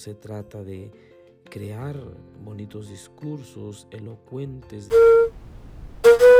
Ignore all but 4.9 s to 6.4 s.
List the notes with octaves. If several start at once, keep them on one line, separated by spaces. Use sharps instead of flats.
A#4
A#4
B4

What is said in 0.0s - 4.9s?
se trata de crear bonitos discursos, elocuentes